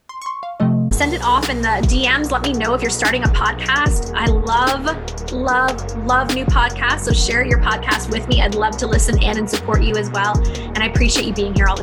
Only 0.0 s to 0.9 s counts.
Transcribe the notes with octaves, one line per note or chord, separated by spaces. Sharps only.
C6
C#6
C6
F5
C3 F3 A3 D#5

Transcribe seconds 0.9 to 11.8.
send it off in the DMs. Let me know if you're starting a podcast. I love, love, love new podcasts. So share your podcast with me. I'd love to listen in and support you as well. And I appreciate you being here all the